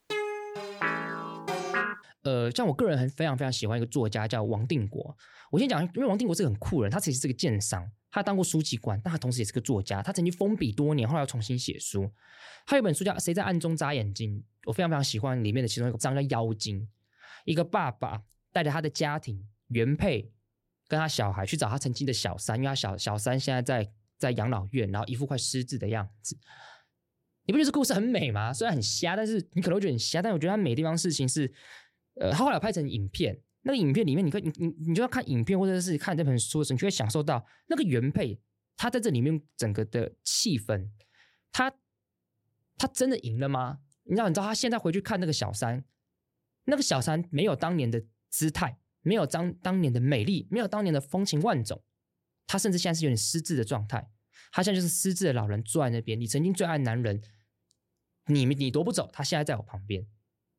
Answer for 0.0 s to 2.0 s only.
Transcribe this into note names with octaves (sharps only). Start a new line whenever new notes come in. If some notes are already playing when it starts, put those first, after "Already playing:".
G#4
G3
E3 A3 C#4
F3 G4
G#3 A#3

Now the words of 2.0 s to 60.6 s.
呃，像我个人很非常非常喜欢一个作家叫王定国。我先讲，因为王定国是个很酷人，他其实是个剑商，他当过书记官，但他同时也是个作家。他曾经封笔多年，后来要重新写书。他有本书叫《谁在暗中眨眼睛》，我非常非常喜欢里面的其中一个章叫《妖精》。一个爸爸带着他的家庭原配跟他小孩去找他曾经的小三，因为他小小三现在在在养老院，然后一副快失智的样子。你不觉得这故事很美吗？虽然很瞎，但是你可能会觉得很瞎。但我觉得它美的地方事情是，呃，他后来拍成影片。那个影片里面，你可，你你你就要看影片，或者是看这本书的时候，你就会享受到那个原配他在这里面整个的气氛。他他真的赢了吗？你知道？你知道他现在回去看那个小三，那个小三没有当年的姿态，没有当当年的美丽，没有当年的风情万种。他甚至现在是有点失智的状态。他现在就是失智的老人坐在那边。你曾经最爱男人，你你夺不走，他现在在我旁边。